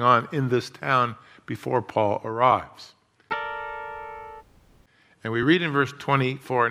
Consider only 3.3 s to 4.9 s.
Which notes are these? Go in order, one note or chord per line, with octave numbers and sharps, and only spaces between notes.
A4 A#4 D5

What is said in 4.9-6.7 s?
And we read in verse 24